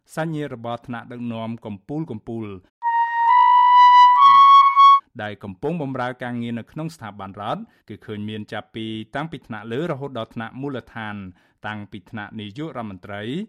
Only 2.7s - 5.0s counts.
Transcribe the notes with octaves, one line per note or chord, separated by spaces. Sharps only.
A#5
B5
C#6
C#6